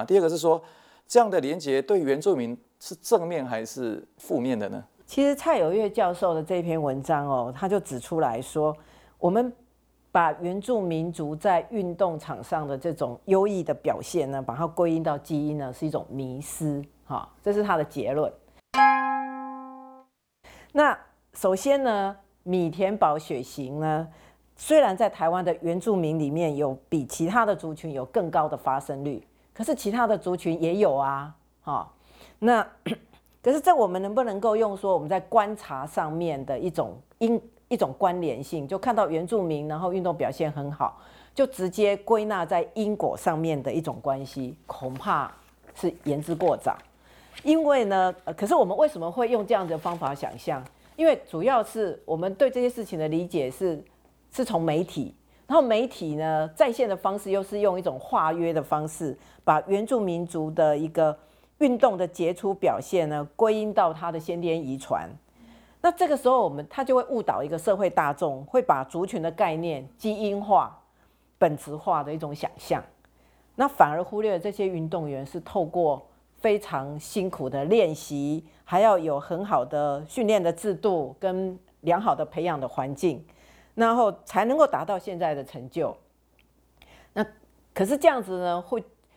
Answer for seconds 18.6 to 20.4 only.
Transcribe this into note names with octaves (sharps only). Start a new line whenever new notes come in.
C4 G#5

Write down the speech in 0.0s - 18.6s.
第二个是说这样的连接对原住民是正面还是负面的呢？其实蔡友月教授的这篇文章哦，他就指出来说，我们把原住民族在运动场上的这种优异的表现呢，把它归因到基因呢，是一种迷失，哈，这是他的结论。